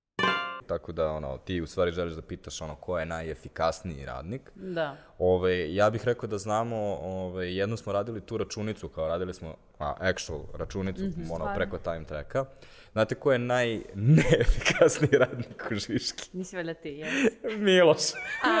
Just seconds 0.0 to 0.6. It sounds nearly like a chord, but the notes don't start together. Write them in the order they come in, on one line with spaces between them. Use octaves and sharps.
D5 C5 F5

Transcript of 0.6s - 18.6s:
tako da ono, ti u stvari želiš da pitaš ono, ko je najefikasniji radnik. Da. Ove, ja bih rekao da znamo, ove, jedno smo radili tu računicu, kao radili smo a, actual računicu, ono, preko time tracka. Znate ko je najneefikasniji radnik u Žiški? Nisi valjda ti, jesi. Miloš.